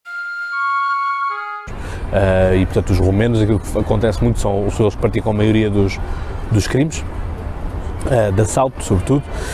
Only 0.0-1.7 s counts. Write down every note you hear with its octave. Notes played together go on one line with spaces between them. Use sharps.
F6
C#6
G#4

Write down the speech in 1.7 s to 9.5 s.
Uh, e portanto os romenos, aquilo que acontece muito são os que praticam a maioria dos, dos crimes, uh, de assalto, sobretudo.